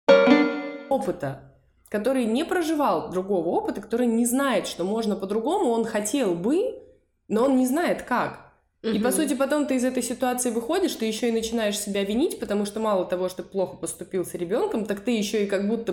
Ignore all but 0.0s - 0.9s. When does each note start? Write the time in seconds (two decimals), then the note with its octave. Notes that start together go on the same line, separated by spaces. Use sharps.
0.08 G3 A#4 C#5
0.27 B3 D4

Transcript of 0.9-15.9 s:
опыта, который не проживал другого опыта, который не знает, что можно по-другому, он хотел бы, но он не знает как. И по сути потом ты из этой ситуации выходишь, ты еще и начинаешь себя винить, потому что мало того, что плохо поступил с ребенком, так ты еще и как будто